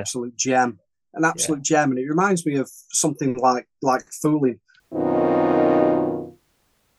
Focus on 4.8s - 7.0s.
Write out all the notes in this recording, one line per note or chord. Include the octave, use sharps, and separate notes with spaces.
F#2 B2 D#3 C4 D#4 F4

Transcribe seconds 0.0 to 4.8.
absolute gem, an absolute gem, and it reminds me of something like like Fooling.